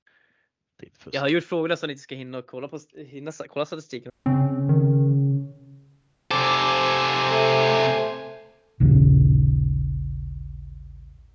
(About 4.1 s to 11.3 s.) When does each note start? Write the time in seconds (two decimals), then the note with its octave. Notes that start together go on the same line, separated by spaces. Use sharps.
4.26 C#3 C4
4.69 D#3
6.31 C3 A4 C5 G#5 D6
7.31 A3
8.80 A1 D#2 A#2 C#3